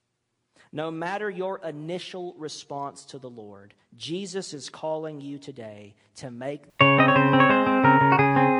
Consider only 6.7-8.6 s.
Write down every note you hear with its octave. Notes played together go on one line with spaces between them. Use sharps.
C#3 C#5
C4 D#5
C#5
C#3 C5
C4
C#5
G#3 C5
C4
C#3 A#4
C#3
F#4
C#3 G#4
C4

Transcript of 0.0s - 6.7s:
No matter your initial response to the Lord, Jesus is calling you today to make